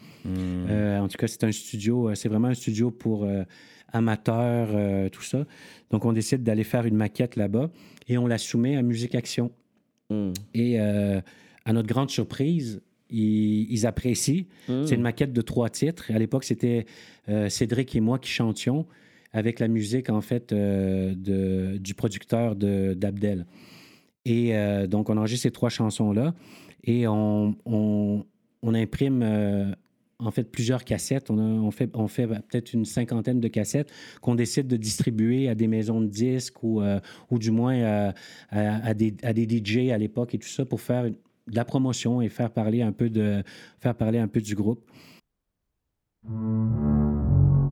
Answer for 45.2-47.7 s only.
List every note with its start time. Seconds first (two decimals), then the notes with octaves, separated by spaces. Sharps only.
46.24 A2
46.73 D2
47.27 F#1